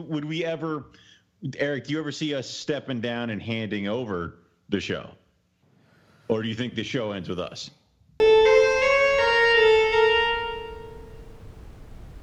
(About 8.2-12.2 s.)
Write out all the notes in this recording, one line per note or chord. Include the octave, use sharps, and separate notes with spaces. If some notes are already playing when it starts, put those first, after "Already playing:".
Already playing: A4
C5
C#5
A#4
A4
A#4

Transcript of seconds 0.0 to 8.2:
Would we ever, Eric? Do you ever see us stepping down and handing over the show, or do you think the show ends with us?